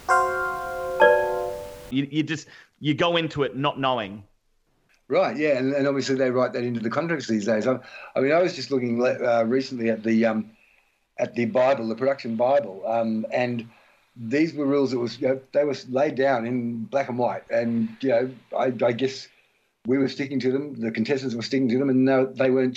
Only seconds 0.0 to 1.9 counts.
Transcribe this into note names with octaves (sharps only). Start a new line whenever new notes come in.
F#4 C5 F5
B4 D5 A5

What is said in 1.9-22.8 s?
You you just you go into it not knowing Right, yeah, and, and, obviously they write that into the contracts these days. I, I mean, I was just looking uh, recently at the um, at the Bible, the production Bible, um, and these were rules that was you know, they were laid down in black and white, and you know, I, I, guess we were sticking to them, the contestants were sticking to them, and no, they weren't